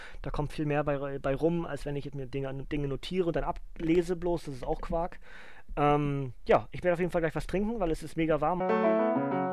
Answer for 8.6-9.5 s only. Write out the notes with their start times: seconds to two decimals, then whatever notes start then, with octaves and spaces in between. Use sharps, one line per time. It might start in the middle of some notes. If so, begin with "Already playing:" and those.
Already playing: F#3
8.69 A3
8.83 E4
8.99 B3
9.15 C#3
9.31 F#3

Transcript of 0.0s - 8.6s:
Da kommt viel mehr bei, bei rum, als wenn ich mir Dinge, Dinge notiere und dann ablese bloß. Das ist auch Quark. Ähm, ja, ich werde auf jeden Fall gleich was trinken, weil es ist mega warm